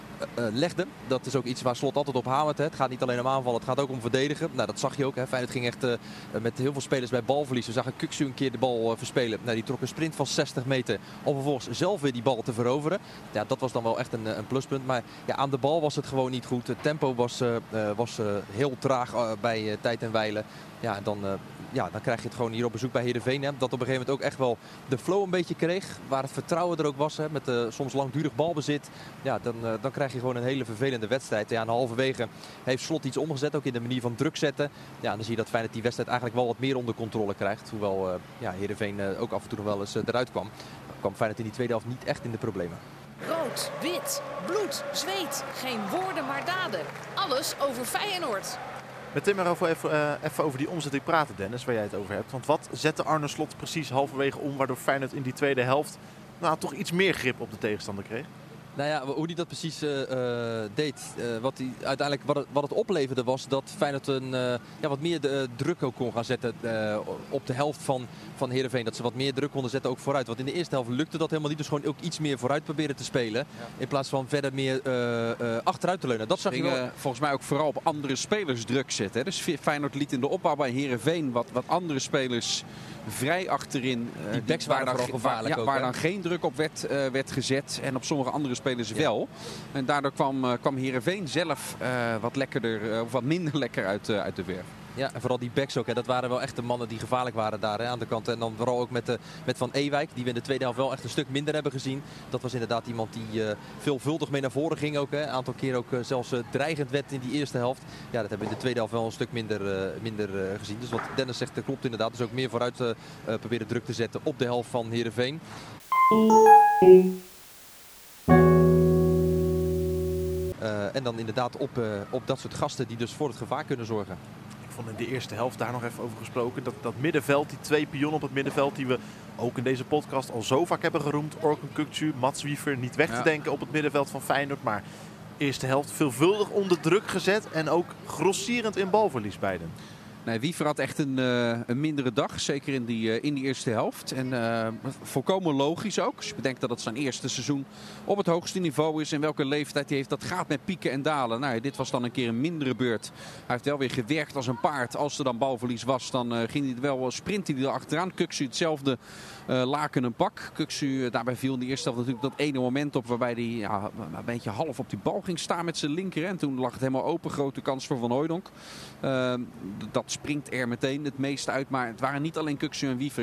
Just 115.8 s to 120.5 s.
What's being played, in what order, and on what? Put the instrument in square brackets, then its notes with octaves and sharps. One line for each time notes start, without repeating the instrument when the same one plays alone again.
[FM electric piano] C6
A3
A4
G#5
F#3
[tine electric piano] E2 F#4 C#5